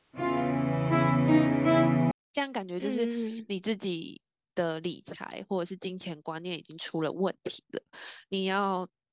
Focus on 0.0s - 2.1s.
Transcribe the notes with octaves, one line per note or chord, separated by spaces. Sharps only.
E2 C#3 E3 F4
E4
D#4
E4